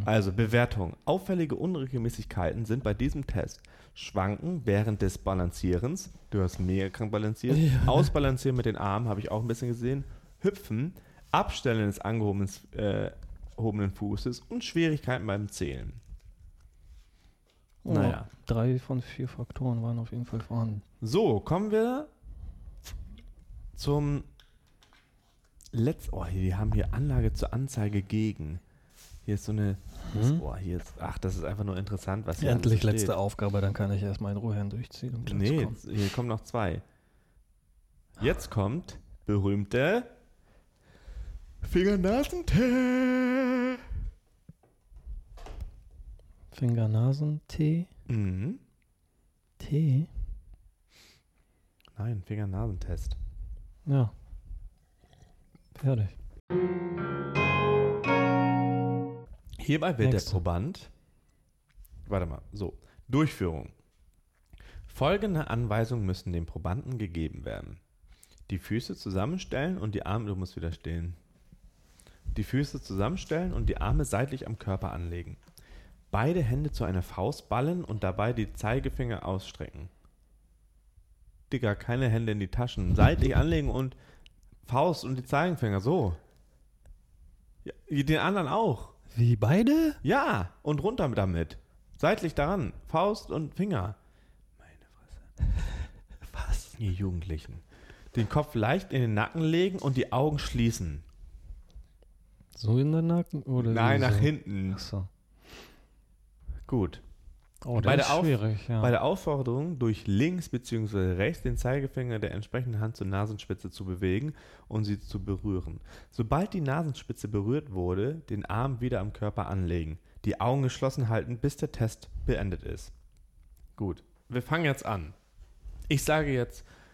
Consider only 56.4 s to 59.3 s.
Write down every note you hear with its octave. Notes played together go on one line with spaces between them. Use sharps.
E2 F3 F#3
C#2 G3
F#1 G#4 C5
B1 C#4 F#4 A#4 C#5 D#7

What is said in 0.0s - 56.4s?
Also Bewertung. Auffällige Unregelmäßigkeiten sind bei diesem Test Schwanken während des Balancierens. Du hast mega krank balanciert. Ja. Ausbalancieren mit den Armen habe ich auch ein bisschen gesehen. Hüpfen. Abstellen des angehobenen äh, gehobenen Fußes und Schwierigkeiten beim Zählen. Oh, Naja. Drei von vier Faktoren waren auf jeden Fall vorhanden. So, kommen wir zum letzten. Oh, die haben hier Anlage zur Anzeige gegen. Hier ist so eine. Hm? Oh, hier ist. Ach, das ist einfach nur interessant, was hier Endlich alles letzte. Aufgabe, dann kann ich erstmal in Ruhe durchziehen. Um Nee, jetzt- hier kommen noch zwei. Jetzt kommt berühmte Fingernasentee. Fingernasentee. Mhm. Tee? Nein, Fingernasentest. Ja. Fertig.